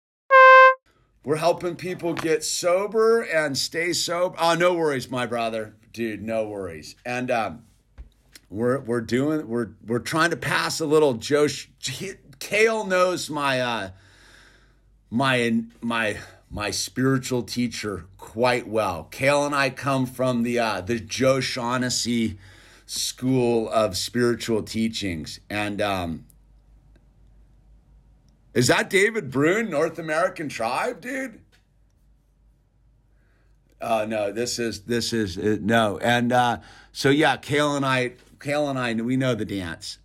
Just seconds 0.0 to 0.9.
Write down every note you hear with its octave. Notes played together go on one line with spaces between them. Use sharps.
C5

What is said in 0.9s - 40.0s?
we're helping people get sober and stay sober. Oh, no worries, my brother, dude. No worries. And um, we're we're doing we're we're trying to pass a little Joe. Kale knows my uh, my my my spiritual teacher quite well. Kale and I come from the uh, the Joe Shaughnessy School of Spiritual Teachings, and um, is that David Brune, North American Tribe, dude? Uh, no, this is this is uh, no, and uh, so yeah, Kale and I, Kale and I, we know the dance.